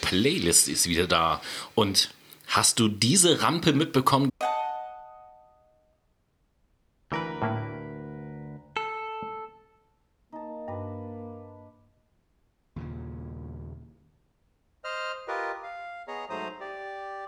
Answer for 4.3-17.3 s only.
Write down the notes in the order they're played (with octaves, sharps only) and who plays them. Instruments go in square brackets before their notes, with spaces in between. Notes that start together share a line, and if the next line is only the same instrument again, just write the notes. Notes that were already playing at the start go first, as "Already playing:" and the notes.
[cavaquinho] D#5 F#5 A5
[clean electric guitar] D2 A#4 B4 [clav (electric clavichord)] E3
[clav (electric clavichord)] A2 A#3 E4
[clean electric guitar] A4
[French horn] A#3 [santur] D#4 A5
[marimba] G2 [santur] D4 B4
[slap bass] D#2 A#2 C#3
[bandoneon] C5 D#5 F6
F4 G4 A#4 B4 D#5
F5
B3 G#4 C#5 D#5 A#5
G#2 F#3 A3 C5 A#5 D#6
G4 D5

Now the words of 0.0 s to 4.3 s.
Playlist ist wieder da. Und hast du diese Rampe mitbekommen,